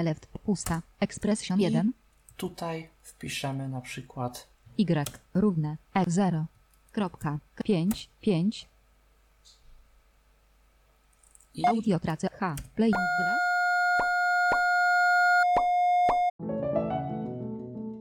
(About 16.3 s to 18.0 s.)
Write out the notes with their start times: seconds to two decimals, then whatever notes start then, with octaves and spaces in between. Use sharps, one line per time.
16.39 E3 A3
16.49 C#5
16.56 C#3
16.63 D5
16.73 E3 A3 E5
16.90 C#3 F#5
17.08 E3 A3
17.24 B2
17.40 A3
17.58 B2
17.75 A3